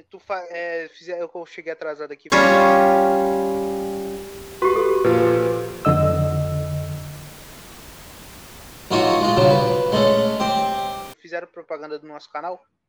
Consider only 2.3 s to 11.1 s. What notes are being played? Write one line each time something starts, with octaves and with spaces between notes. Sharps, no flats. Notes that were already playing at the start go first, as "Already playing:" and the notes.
G3 C#4 F4 C#5
F#4 G4 B4
A4
A#2 F3 F4 B4
F2 D3 D#5 E6
A1 D#4 F4 F#4 C#5 G#5
G#3 F4
G2 C#3 F3 F#3
B4
G#3 A3 C#4
C4 G4